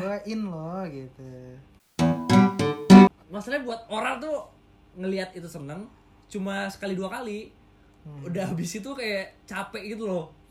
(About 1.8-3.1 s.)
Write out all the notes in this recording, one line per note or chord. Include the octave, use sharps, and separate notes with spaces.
E2
B2 G3
D3
G3 B3 D4 F#4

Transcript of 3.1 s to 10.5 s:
Masalahnya buat orang tuh ngelihat itu seneng cuma sekali dua kali. Hmm. Udah habis itu kayak capek gitu loh.